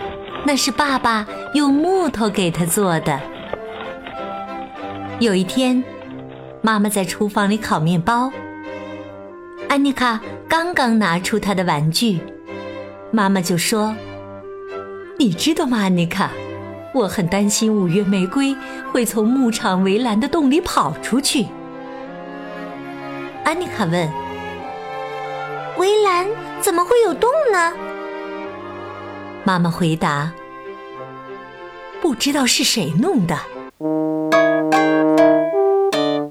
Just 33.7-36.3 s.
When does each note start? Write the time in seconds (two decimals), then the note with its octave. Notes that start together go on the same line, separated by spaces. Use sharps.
33.82 D#3
34.32 E4 C#5 D#6
34.72 G#4 C#5 G5
35.18 E4
35.54 G4
35.93 D3 D5 D#5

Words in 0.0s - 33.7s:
那是爸爸用木头给他做的。有一天，妈妈在厨房里烤面包，安妮卡刚刚拿出她的玩具，妈妈就说：“你知道吗，安妮卡？我很担心五月玫瑰会从牧场围栏的洞里跑出去。”安妮卡问：“围栏怎么会有洞呢？”妈妈回答：“不知道是谁弄的，